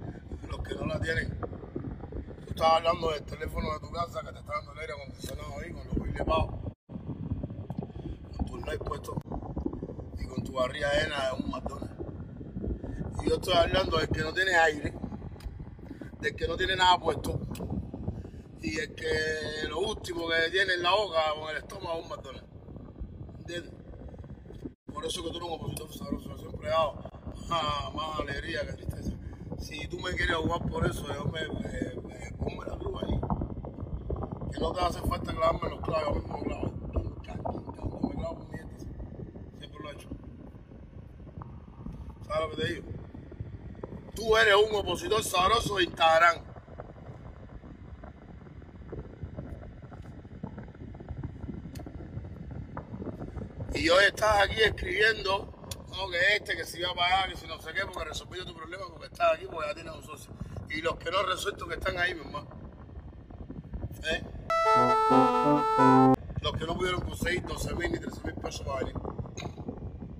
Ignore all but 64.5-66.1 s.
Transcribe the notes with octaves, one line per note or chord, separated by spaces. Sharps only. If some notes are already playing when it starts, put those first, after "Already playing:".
Already playing: E5
A4
B2 B3
A4
C3 B3 C4
A4
D3 D4
A4
C3 C4 B4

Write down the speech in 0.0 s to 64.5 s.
los que no la tienen. Tú estabas hablando del teléfono de tu casa que te está dando el aire acondicionado ahí con los biles bajos, con tu night puesto y con tu barriga llena de un McDonald's. Y yo estoy hablando del que no tiene aire, del que no tiene nada puesto y el que lo último que tiene en la boca o en el estómago es un McDonald's. ¿Entiendes? Por eso que tú eres un opositor sabroso, siempre he dado más, más alegría que tristeza. Si tú me quieres jugar por eso, yo me, me, me ponme la cruz ahí. Que no te hace falta clavarme los clavos, yo mismo clavo. Yo me clavo mi dientes. Siempre lo he hecho. ¿Sabes lo que te digo? Tú eres un opositor sabroso de Instagram. Y hoy estás aquí escribiendo, que este, que si va a pagar, que si no sé qué, porque resolvió tu problema, porque estás aquí, porque ya tienes un socio. Y los que no resuelto que están ahí, mi hermano. ¿Eh?